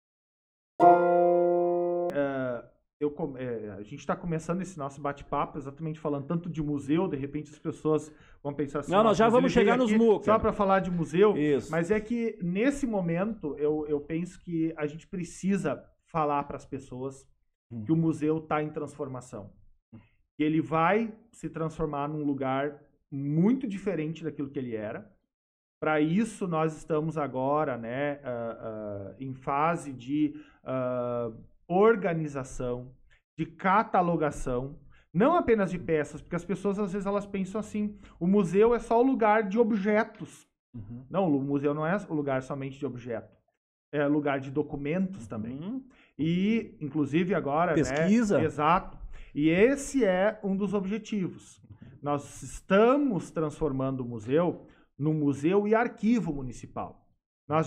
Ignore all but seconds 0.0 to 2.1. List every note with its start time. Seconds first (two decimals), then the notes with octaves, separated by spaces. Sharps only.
0.80 F3 B4 F5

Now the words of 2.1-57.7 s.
ah, eu, é, a gente está começando esse nosso bate-papo exatamente falando tanto de museu, de repente as pessoas vão pensar assim... Não, nós já vamos chegar nos MOOC, Só para falar de museu, Isso. mas é que nesse momento eu, eu penso que a gente precisa falar para as pessoas Hum. que o museu está em transformação. Que ele vai se transformar num lugar muito diferente daquilo que ele era. Para isso, nós estamos agora né, ah, ah, em fase de ah, organização, de catalogação, não apenas de peças, porque as pessoas às vezes elas pensam assim: o museu é só o lugar de objetos. Uhum. Não, o museu não é o lugar somente de objeto. É lugar de documentos também. Uhum. E, inclusive, agora. Pesquisa. Né, exato. E esse é um dos objetivos. Nós estamos transformando o museu num museu e arquivo municipal. Nós